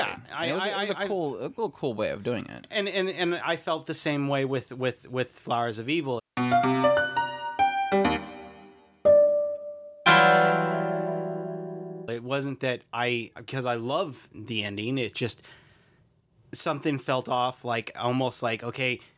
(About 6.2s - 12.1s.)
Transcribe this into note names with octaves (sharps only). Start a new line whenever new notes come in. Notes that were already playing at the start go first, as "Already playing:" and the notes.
B2
F5
C3
D5
F#6
A#5
G5
G3
D#2
D5
E3 F#3 G3 E4 F4 G5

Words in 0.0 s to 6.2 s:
Yeah, I- it was, I- it was a I- cool, a little cool way of doing it. and and and I felt the same way with with with Flowers of Evil.